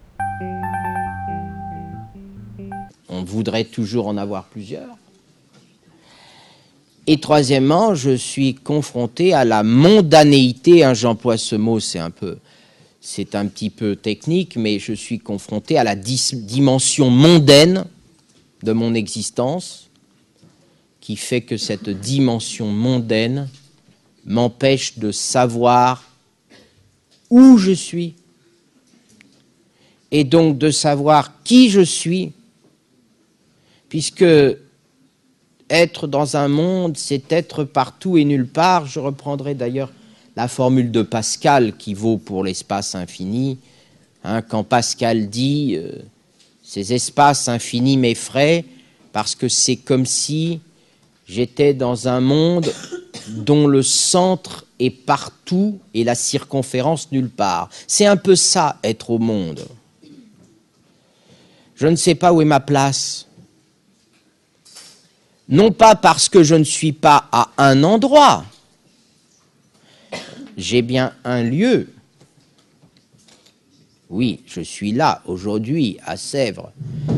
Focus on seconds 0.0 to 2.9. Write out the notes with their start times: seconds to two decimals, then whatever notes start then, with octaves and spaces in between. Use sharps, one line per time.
0.19 G2 G5
0.40 F#3
0.62 G2 A5
0.73 G5
0.84 F#3 A5
0.95 G5
1.06 F#2
1.28 E3 G3
1.50 F#2
1.72 E3 G3
1.93 A2
2.15 G3
2.37 A2
2.59 G3
2.72 G5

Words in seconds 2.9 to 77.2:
on voudrait toujours en avoir plusieurs. Et troisièmement, je suis confronté à la mondanéité. Hein, J'emploie ce mot, c'est un peu, c'est un petit peu technique, mais je suis confronté à la dimension mondaine de mon existence, qui fait que cette dimension mondaine m'empêche de savoir où je suis, et donc de savoir qui je suis, puisque être dans un monde, c'est être partout et nulle part. Je reprendrai d'ailleurs la formule de Pascal qui vaut pour l'espace infini. Hein, quand Pascal dit euh, ces espaces infinis m'effraient parce que c'est comme si j'étais dans un monde dont le centre est partout et la circonférence nulle part. C'est un peu ça, être au monde. Je ne sais pas où est ma place. Non pas parce que je ne suis pas à un endroit. J'ai bien un lieu. Oui, je suis là aujourd'hui à Sèvres.